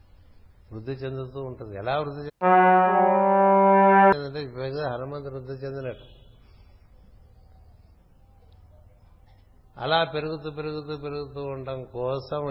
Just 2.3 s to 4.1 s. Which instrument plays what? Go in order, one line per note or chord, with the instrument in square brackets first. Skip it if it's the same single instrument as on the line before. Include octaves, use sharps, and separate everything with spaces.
[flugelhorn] F#3
G3